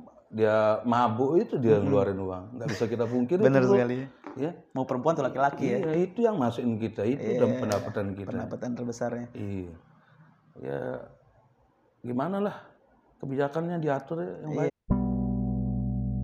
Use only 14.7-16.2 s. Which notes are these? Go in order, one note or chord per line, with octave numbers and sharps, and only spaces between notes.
B1 B2 G3 B3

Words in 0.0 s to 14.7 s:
dia mabuk itu dia ngeluarin uang. Nggak bisa kita pungkiri. Benar sekali. Ya. Mau perempuan atau laki-laki ya? Iya, itu yang masukin kita, itu dan pendapatan kita. Pendapatan terbesarnya. Iya. Ya gimana lah kebijakannya diatur ya yang baik.